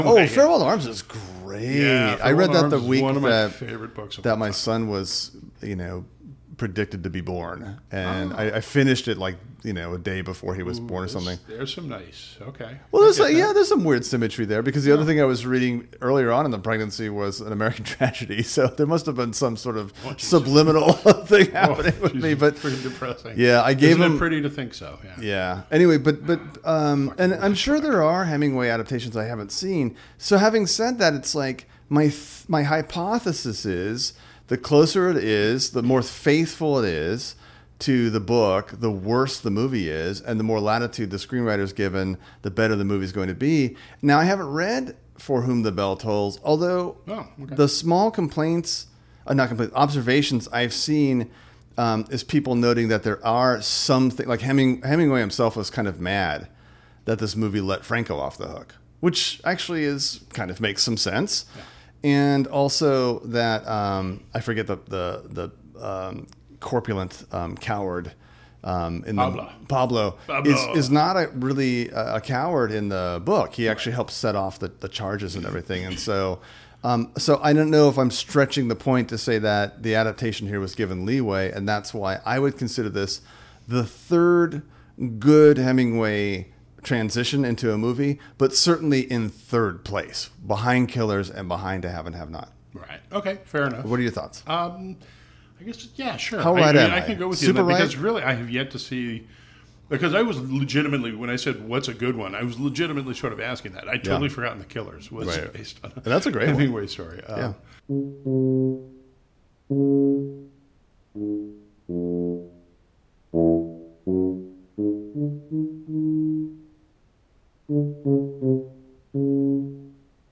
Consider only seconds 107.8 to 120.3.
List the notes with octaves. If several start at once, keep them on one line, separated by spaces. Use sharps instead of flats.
C#3
C3
C#3
G#2
F2
E2
F#2
G#2
D3
D#3
D#3
D3
C#3
C3
C#3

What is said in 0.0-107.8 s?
oh, way. Farewell to Arms is great. Yeah, I read that the week one of my that favorite books of that my son was, you know, predicted to be born, and Oh. I, I finished it like you know a day before he was born or something. There's some nice. Okay. Well, there's a, yeah, there's some weird symmetry there because the other thing I was reading earlier on in the pregnancy was an American tragedy, so there must have been some sort of Oh, subliminal thing Oh, happening with me. But pretty depressing. Yeah, I gave Isn't him- It pretty to think so. Yeah. Yeah. Anyway, but but um, and I'm sure there are Hemingway adaptations I haven't seen. So having said that, it's like my th- my hypothesis is the closer it is, the more faithful it is to the book, the worse the movie is, and the more latitude the screenwriter is given, the better the movie's going to be. Now, I haven't read For Whom the Bell Tolls, although Oh, okay. the small complaints, uh, not complaints, observations I've seen um, is people noting that there are some things, like Heming, Hemingway himself was kind of mad that this movie let Franco off the hook, which actually is kind of makes some sense. And also that um, I forget the the the um, corpulent um, coward um, in Pablo. the Pablo, Pablo. is is not a really a, a coward in the book. He actually helps set off the, the charges and everything. And so, um, so I don't know if I'm stretching the point to say that the adaptation here was given leeway, and that's why I would consider this the third good Hemingway transition into a movie, but certainly in third place, behind Killers and behind To Have and Have Not. Right. Okay. Fair enough. What are your thoughts? Um, I guess yeah, sure. How right I, am I I? can go with Super you on that right? because really I have yet to see because I was legitimately when I said what's a good one, I was legitimately sort of asking that. I totally Yeah. forgotten the Killers was Right. based on And that's a great one. Hemingway story. Um, Yeah.